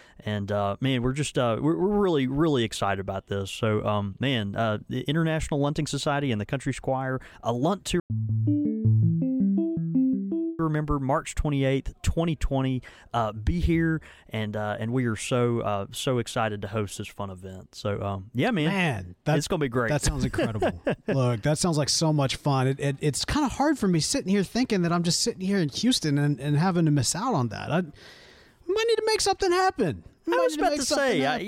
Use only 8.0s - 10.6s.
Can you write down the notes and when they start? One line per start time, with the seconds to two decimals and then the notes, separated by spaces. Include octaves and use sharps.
8.10 A2
8.29 A2
8.47 D4
8.65 A3
8.85 A2
9.03 E3
9.22 C4
9.40 G3
9.58 E4
9.77 E3
9.95 C4
10.13 G3
10.32 E4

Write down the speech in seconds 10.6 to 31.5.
remember, March 28th, 2020. Uh, be here, and uh, and we are so uh, so excited to host this fun event. So um, yeah, man, Man, that, it's gonna be great. That sounds incredible. Look, that sounds like so much fun. It, it, it's kind of hard for me sitting here thinking that I'm just sitting here in Houston and, and having to miss out on that. I need to make something happen. I was about make to say, uh, happen.